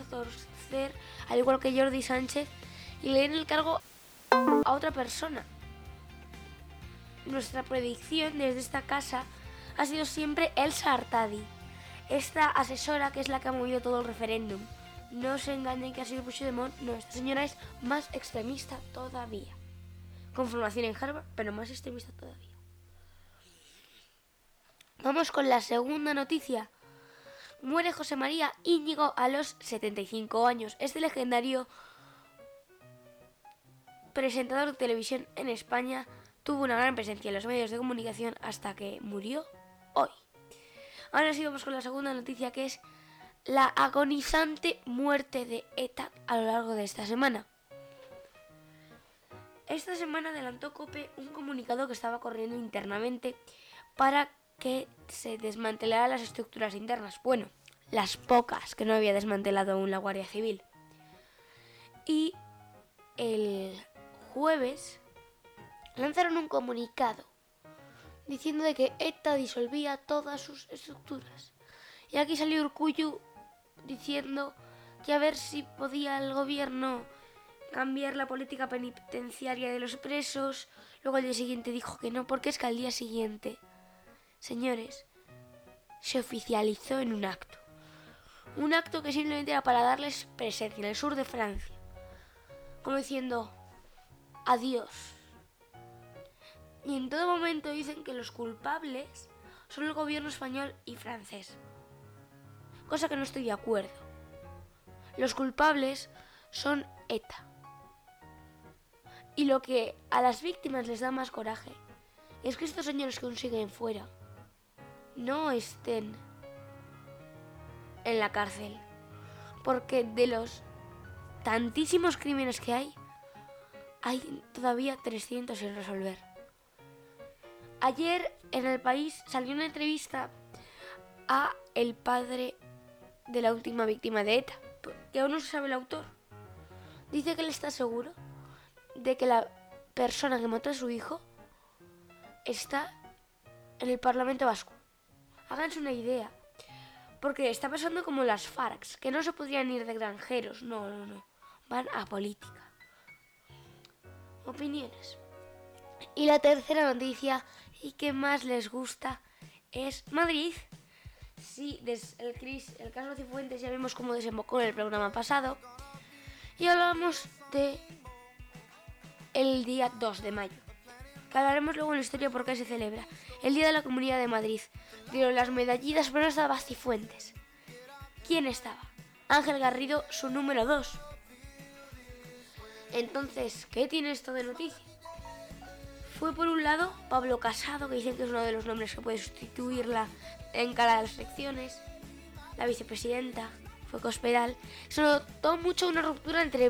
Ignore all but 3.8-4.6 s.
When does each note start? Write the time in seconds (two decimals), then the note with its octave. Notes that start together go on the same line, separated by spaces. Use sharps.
4.32 B3 C5
4.47 D4 A4